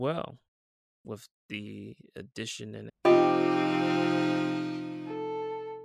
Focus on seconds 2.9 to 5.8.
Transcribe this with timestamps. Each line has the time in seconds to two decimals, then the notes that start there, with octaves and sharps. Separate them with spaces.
3.05 C3 F3 C4 D#4 F4 G4 D#5 D#6
5.06 A4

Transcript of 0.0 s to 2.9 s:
well, with the addition and